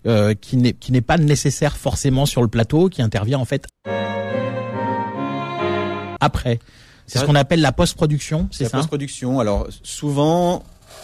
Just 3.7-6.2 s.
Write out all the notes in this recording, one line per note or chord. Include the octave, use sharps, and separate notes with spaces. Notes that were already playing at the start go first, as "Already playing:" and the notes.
G#2 G3 A#3 C#5
A#2 G3 C4 C5
G#2 G3 C4 A#4
C#3 G#3 C#4 F4
G2 F3 G#3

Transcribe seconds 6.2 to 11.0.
après. C'est ce qu'on appelle la post-production, c'est la ça? post-production. Alors souvent,